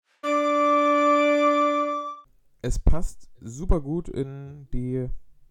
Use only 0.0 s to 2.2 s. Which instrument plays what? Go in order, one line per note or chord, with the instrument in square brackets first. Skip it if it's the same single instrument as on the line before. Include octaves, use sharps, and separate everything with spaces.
[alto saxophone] D4 [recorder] D6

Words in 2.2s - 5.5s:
es passt super gut in die